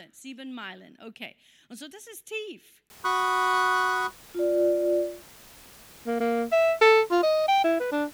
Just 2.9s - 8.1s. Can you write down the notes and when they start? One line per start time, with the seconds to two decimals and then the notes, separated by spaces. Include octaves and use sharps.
3.04 F#4 B5 C#6 D#6 F#6
4.34 F4 D5
6.07 A#3
6.20 A#3
6.52 E5
6.81 A4
7.11 F4
7.23 D#5
7.48 G5
7.64 E4
7.80 B4
7.92 D4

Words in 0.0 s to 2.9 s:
Meilen, sieben Meilen. Okay. Und so, das ist tief,